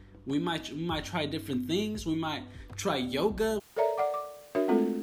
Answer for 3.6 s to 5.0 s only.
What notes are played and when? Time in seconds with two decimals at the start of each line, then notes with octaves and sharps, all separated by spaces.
3.77 A4 A#4 C#5 D5 E5 A#5
3.98 D5 F#5 D6
4.14 D6
4.55 D4 F#4 A#4 C#5 E5
4.68 G#3 A3 C4 F4 A4